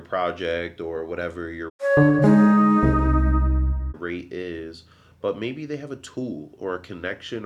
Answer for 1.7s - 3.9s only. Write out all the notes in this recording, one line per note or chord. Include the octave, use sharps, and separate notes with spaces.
C#5
D3
G#3 D#4
C2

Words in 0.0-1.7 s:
project or whatever your